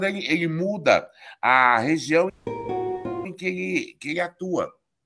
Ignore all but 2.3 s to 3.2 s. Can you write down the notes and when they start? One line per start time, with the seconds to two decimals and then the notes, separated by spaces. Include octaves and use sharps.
2.47 A#4
2.69 F#4
3.05 F4